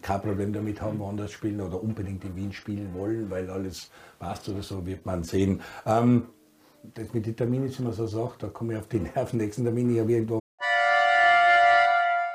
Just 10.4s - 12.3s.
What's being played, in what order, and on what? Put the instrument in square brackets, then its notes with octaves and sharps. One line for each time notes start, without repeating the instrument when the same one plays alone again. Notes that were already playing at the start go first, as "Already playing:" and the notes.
[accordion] D5 F#5 B5 [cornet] F5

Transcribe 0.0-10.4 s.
kein Problem damit haben, woanders spielen oder unbedingt in Wien spielen wollen, weil alles passt oder so, wird man sehen. Ähm, das mit den Terminen ist immer so sagt, da komme ich auf die Nerven. Nächsten Termin, ich habe irgendwo